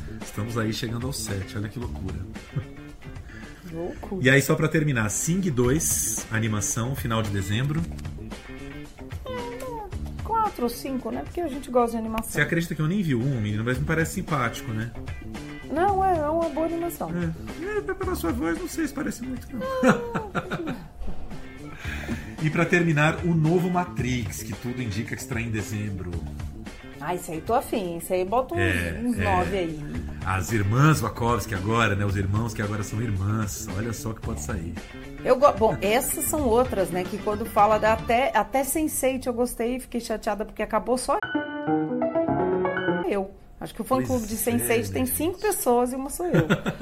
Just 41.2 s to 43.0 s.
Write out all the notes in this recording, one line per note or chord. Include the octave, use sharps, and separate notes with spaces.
F#6
D4
D#3
B3
E5
E4
C#2
F#3
F#3
C#5
F#6
F3